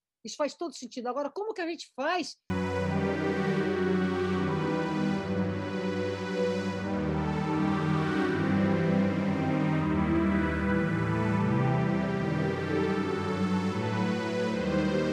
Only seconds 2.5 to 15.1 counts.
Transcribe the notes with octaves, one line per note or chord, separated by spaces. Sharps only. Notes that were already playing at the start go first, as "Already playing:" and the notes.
Already playing: F#2 F#3 B4
F#2 D#3 G3 G4
F#4
F#2 F#3
G4
E2 D#3 G3 B4
G2 F#3
B4
G2 F#3
B4
D#2 D#3 G3
A4
F#2 D#3 G3 G4
F#4
G2 E3 G3 C4
F#2 D#3 G3
D#4
D#2 D#3 G3 E4
B4
A2 E3 G3
A4
E2 C3 E3 G3 G4
F#2 D#3 G3
A4
G2 F#3
A2 F#3 B4
D#2 D#3 G3 C5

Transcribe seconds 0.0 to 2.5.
Isso faz todo sentido. Agora, como que a gente faz